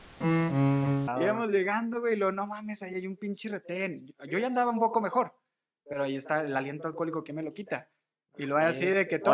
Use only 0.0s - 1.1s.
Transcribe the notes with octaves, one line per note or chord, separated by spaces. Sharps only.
E3
C#3